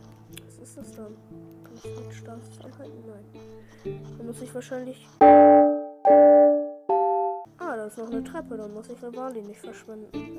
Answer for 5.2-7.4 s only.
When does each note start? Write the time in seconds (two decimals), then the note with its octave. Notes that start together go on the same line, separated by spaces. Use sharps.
5.21 D4 A4 D5 G5
6.05 D4 A4 D5 G5
6.89 G4 F5 A5